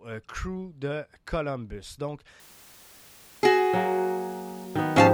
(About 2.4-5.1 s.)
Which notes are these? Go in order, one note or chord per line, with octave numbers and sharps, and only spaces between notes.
F#4 G#4
F#3 A#3
D#3 B3
G#2 F3 C#4 G4 F5 A5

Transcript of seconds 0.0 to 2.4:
euh, crew de Columbus. Donc,